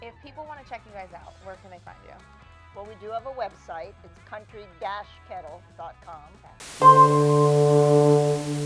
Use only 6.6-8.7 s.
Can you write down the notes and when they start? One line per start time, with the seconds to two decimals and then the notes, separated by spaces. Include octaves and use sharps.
6.82 D3 C5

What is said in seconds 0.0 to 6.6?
If people want to check you guys out, where can they find you? Well, we do have a website. It's country-kettle.com.